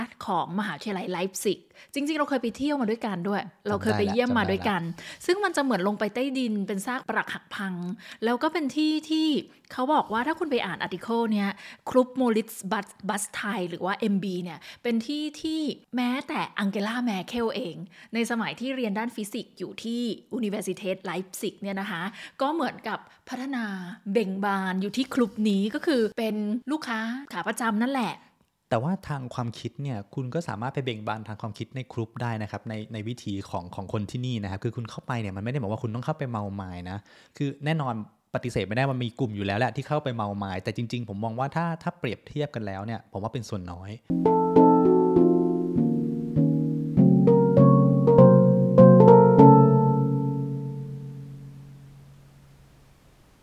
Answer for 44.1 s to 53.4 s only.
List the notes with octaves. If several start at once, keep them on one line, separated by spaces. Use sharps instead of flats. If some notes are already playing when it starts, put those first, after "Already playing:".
Already playing: F3 C4 D#4
A4
F3 C4 D#4 A4
F#4
F3 C4 D#4 F4
D#3 A#3 C#4
D#3 A#3 C#4
C#3 F#3 A3 C4
A#4
C#3 F#3 A3 C4 C#5
A#4
C3 F#3 A#3 C5
C3 F#3 A#3 C5
A4
A#4
C#3 A3 C#4 A4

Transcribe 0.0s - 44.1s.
ของมหาวิทยาลัยไลพ์ซิกจริง ๆ เราเคยไปเที่ยวมาด้วยกันด้วย เราเคยไปเยี่ยมมาด้วยกันซึ่งมันจะเหมือนลงไปใต้ดินเป็นซากปรักหักพังแล้วก็เป็นที่ที่ เขาบอกว่าถ้าคุณไปอ่าน article เนี้ย club Moritzbastei หรือว่า MB เนี่ยเป็นที่ที่ แม้แต่อังเกลาแมร์เคิลเองในสมัยที่เรียนด้านฟิสิกส์อยู่ที่ Universität Leipzig เนี่ยนะคะ ก็เหมือนกับพัฒนาเบ่งบานอยู่ที่คลุปนี้ก็คือเป็นลูกค้าขาประจำนั่นแหละแต่ว่าทางความคิดเนี่ยคุณก็สามารถไปเบ่งบานทางความคิดในกลุ่มได้นะครับในในวิธีของของคนที่นี่นะครับคือคุณเข้าไปเนี่ยมันไม่ได้บอกว่าคุณต้องเข้าไปเมาไม้นะคือแน่นอนปฏิเสธไม่ได้ว่ามีกลุ่มอยู่แล้วแหละที่เข้าไปเมาไม้แต่จริง ๆ ผมมองว่าถ้าถ้าเปรียบเทียบกันแล้วเนี่ยผมว่าเป็นส่วนน้อย